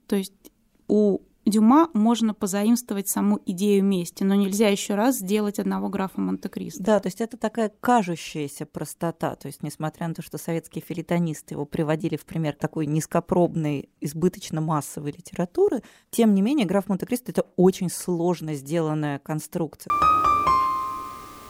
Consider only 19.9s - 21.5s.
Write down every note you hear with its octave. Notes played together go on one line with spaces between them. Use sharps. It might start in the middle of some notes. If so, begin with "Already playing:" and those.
Already playing: D6
D#6
D6
C6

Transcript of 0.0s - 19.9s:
То есть у Дюма можно позаимствовать саму идею мести, но нельзя еще раз сделать одного графа Монте-Кристо. Да, то есть это такая кажущаяся простота. То есть, несмотря на то, что советские филитонисты его приводили в пример такой низкопробной, избыточно массовой литературы, тем не менее, граф Монте-Кристо это очень сложно сделанная конструкция.